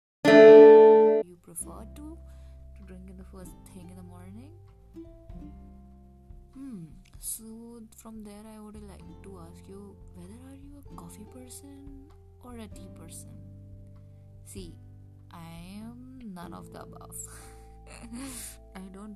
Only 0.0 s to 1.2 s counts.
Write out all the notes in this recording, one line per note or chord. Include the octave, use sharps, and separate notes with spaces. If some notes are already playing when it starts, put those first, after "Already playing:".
A3 D4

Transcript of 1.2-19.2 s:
you prefer to to drink in the first thing in the morning. Hmm. So from there, I would like to ask you whether are you a coffee person or a tea person? See, I am none of the above. I don't